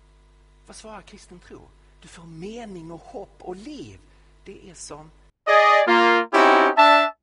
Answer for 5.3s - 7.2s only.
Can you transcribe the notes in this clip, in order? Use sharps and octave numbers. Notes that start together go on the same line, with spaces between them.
G#4 D5 D#5
A#3 F4
C4 C#4 D#4 E4 F#4 G4
D4 E5 A5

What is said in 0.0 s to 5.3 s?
Vad svarar kristen tro? Du får mening och hopp och liv. Det är som